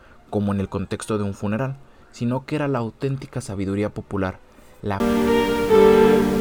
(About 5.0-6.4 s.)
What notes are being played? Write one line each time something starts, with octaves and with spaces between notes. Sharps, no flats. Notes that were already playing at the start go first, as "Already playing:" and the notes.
Already playing: G3 A#3 D4
A#4
D3 G3 A#3 A4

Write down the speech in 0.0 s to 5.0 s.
como en el contexto de un funeral, sino que era la auténtica sabiduría popular, la